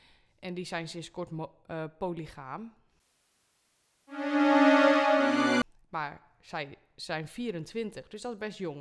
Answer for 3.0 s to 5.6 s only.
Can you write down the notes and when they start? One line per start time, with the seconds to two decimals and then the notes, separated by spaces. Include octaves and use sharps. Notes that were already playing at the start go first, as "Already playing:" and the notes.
4.07 C#4 D4 D#5
5.13 B2 D6 F#6 C7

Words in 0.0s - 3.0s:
En die zijn sinds kort eh, polygaam.